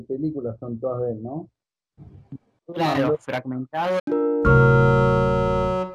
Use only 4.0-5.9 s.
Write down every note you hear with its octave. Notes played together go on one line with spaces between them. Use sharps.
D4 F4 A#4
D1 C3 F#3 A#4 C#6 F6